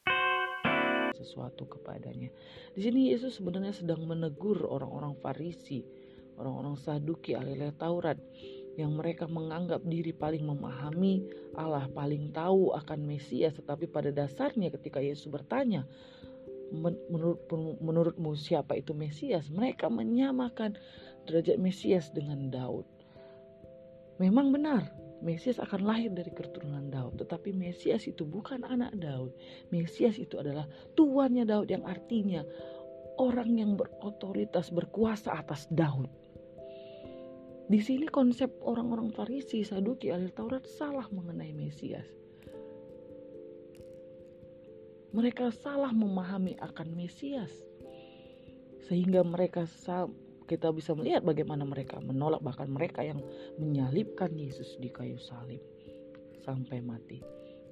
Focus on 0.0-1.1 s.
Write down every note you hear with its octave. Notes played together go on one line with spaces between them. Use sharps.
F#4 C5
A#3 C4 D4 E4 F#4